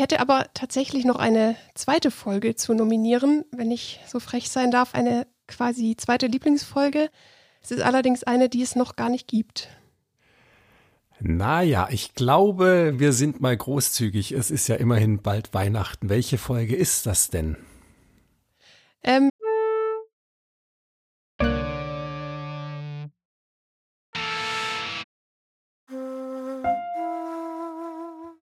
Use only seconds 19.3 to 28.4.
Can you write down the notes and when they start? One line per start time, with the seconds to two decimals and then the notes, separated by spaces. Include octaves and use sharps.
19.42 A4
21.40 C2 D3 A#3 C#5 D5 F#6
24.16 E3 A#3 A4
25.89 C4
26.64 F5
26.95 E4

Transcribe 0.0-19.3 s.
hätte aber tatsächlich noch eine zweite Folge zu nominieren, wenn ich so frech sein darf, eine quasi zweite Lieblingsfolge. Es ist allerdings eine, die es noch gar nicht gibt. Naja, ich glaube, wir sind mal großzügig. Es ist ja immerhin bald Weihnachten. Welche Folge ist das denn? Ähm,